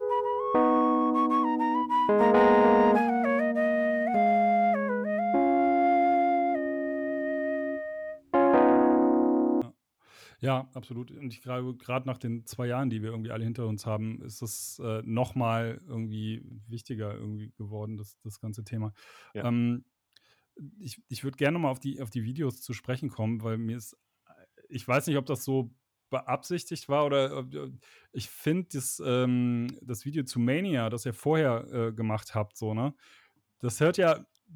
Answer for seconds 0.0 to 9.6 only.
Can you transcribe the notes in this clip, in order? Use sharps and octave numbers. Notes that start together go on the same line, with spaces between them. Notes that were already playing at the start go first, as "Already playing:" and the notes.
Already playing: G#4 B4
B5
B5
C#6
B3 D#4
C#6
C#6
A#5
A#5
B5
B5
G#3
A#3 A#5
G#3 B3 A#5
A#3
G#5
F#5
C#5
D#5
D#5
F#5
G#3 F5
C#5
B4
D#5
F5
C#4 F4
D#5
C#4 F4 C#5
B3 D#4